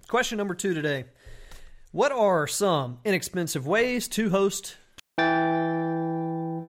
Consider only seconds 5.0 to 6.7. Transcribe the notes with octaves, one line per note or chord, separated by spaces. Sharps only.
E3 G5 A6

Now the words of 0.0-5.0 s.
Question number two today. What are some inexpensive ways to host